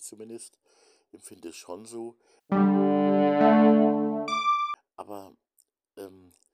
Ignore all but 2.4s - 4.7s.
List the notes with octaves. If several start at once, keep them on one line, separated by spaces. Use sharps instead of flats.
D3 G3
A3
D6